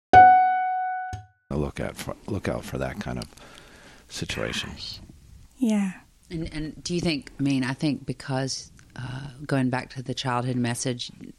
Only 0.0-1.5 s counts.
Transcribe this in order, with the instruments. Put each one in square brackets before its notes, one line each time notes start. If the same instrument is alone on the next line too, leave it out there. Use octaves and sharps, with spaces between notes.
[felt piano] F#5